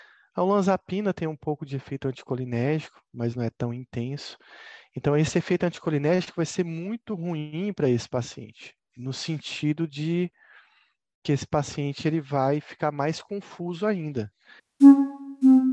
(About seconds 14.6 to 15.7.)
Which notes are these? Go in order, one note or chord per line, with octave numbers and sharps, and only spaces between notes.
C#4
C4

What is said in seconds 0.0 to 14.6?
A olanzapina tem um pouco de efeito anticolinérgico, mas não é tão intenso. Então, esse efeito anticolinérgico vai ser muito ruim para esse paciente, no sentido de que esse paciente ele vai ficar mais confuso ainda.